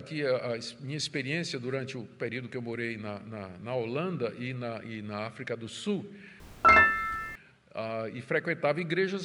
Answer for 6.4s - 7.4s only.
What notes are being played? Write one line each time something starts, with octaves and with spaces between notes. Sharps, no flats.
E6 A6 C7 E7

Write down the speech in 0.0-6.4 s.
aqui a, a, minha experiência durante o período que eu morei na, na, na Holanda e na, e na África do Sul,